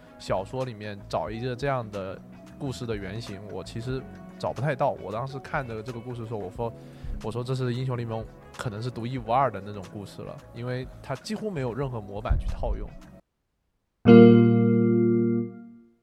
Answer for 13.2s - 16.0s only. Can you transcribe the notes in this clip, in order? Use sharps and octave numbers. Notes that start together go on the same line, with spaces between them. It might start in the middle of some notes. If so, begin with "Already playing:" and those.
A#2 G3 A#3 F4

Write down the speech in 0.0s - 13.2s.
小说里面找一个这样的故事的原型，我其实找不太到。我当时看的这个故事的时候，我说。我说这是英雄联盟，可能是独一无二的那种故事了，因为它几乎没有任何模板去套用。